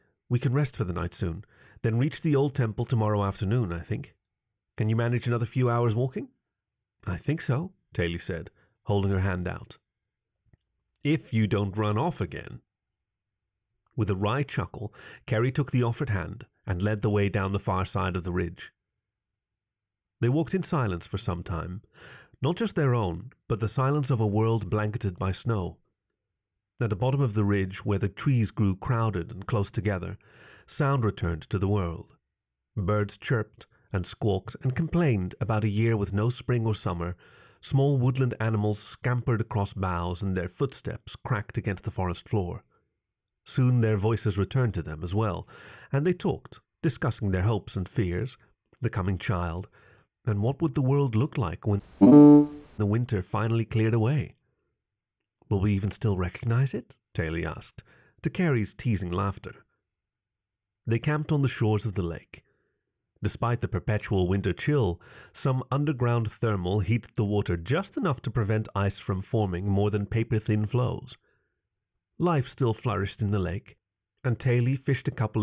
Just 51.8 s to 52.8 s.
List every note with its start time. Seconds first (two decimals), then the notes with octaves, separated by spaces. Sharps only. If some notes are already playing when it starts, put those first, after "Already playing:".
52.01 G2
52.06 B2
52.12 D3